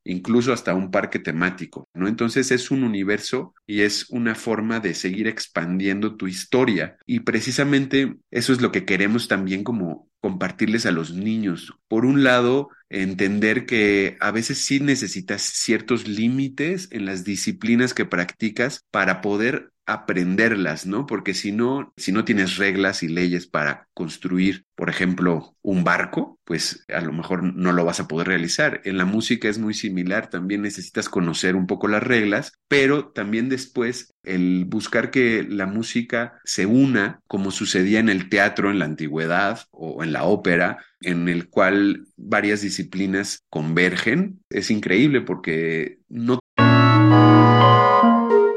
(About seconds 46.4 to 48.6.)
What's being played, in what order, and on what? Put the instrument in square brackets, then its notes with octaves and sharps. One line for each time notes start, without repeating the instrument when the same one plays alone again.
[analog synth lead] A#2 [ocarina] C#4 [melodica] D4 E5 E6 [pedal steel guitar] C#5
[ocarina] D#4
[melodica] G#3 B3 B5
[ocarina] C#5 [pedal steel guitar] C6
[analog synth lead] A#3
[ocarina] G#4 [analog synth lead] A#4